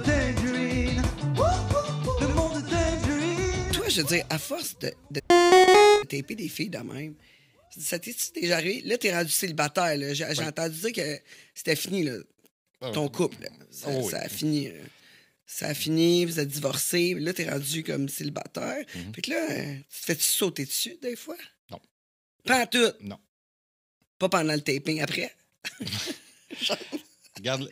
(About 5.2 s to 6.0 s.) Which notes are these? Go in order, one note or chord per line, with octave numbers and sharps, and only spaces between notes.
F4
F#4
F#4
G#4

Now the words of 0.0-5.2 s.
Tangerine. Le monde de Tangerine. Toi, je veux dire, à force de, de